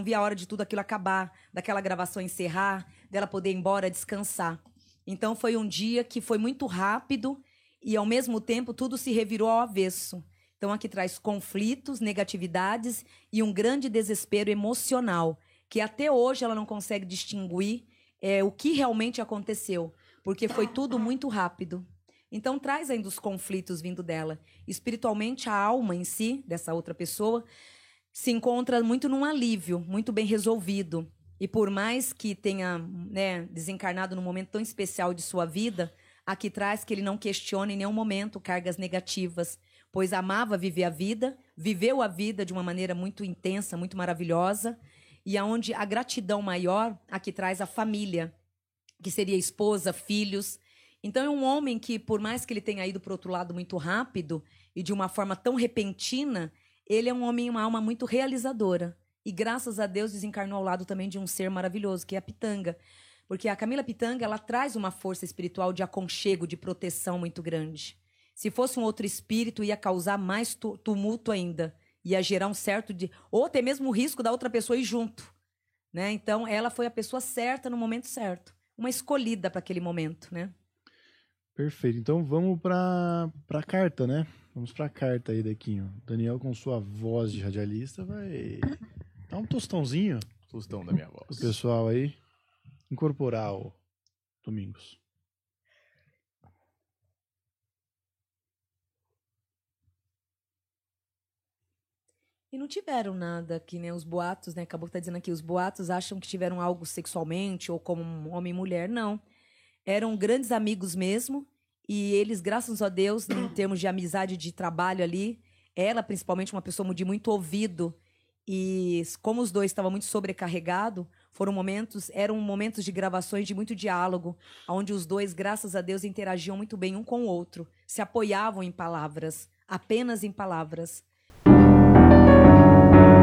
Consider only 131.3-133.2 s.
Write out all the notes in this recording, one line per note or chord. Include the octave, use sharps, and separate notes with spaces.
E1 E2 B2 G3 D4
E1 E2 B2 G3
D5
C#5
G1 F#2 D3 F#3 C#4
G1 F#2 D3 F#3 C#4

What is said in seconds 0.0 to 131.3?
via a hora de tudo aquilo acabar, daquela gravação encerrar, dela poder ir embora descansar. Então foi um dia que foi muito rápido e ao mesmo tempo tudo se revirou ao avesso. Então aqui traz conflitos, negatividades e um grande desespero emocional, que até hoje ela não consegue distinguir é, o que realmente aconteceu, porque foi tudo muito rápido. Então traz ainda os conflitos vindo dela. Espiritualmente, a alma em si, dessa outra pessoa, se encontra muito num alívio, muito bem resolvido. E por mais que tenha né, desencarnado num momento tão especial de sua vida, aqui traz que ele não questiona em nenhum momento cargas negativas, pois amava viver a vida, viveu a vida de uma maneira muito intensa, muito maravilhosa, e aonde a gratidão maior aqui traz a família, que seria esposa, filhos. Então é um homem que, por mais que ele tenha ido para outro lado muito rápido e de uma forma tão repentina, ele é um homem, uma alma muito realizadora. E graças a Deus desencarnou ao lado também de um ser maravilhoso, que é a Pitanga. Porque a Camila Pitanga, ela traz uma força espiritual de aconchego, de proteção muito grande. Se fosse um outro espírito, ia causar mais tu- tumulto ainda. Ia gerar um certo de. Ou até mesmo o risco da outra pessoa ir junto. Né? Então, ela foi a pessoa certa no momento certo. Uma escolhida para aquele momento, né? Perfeito. Então vamos pra, pra carta, né? Vamos pra carta aí, Dequinho. Daniel, com sua voz de radialista, vai dar um tostãozinho Tostão da minha voz. pessoal aí incorporar o Domingos. E não tiveram nada aqui, né? Os boatos, né? Acabou que tá dizendo aqui, os boatos acham que tiveram algo sexualmente ou como um homem e mulher. Não. Eram grandes amigos mesmo. E eles, graças a Deus, em termos de amizade, de trabalho ali, ela, principalmente, uma pessoa de muito ouvido. E como os dois estavam muito sobrecarregados, foram momentos, eram momentos de gravações de muito diálogo, onde os dois, graças a Deus, interagiam muito bem um com o outro, se apoiavam em palavras, apenas em palavras.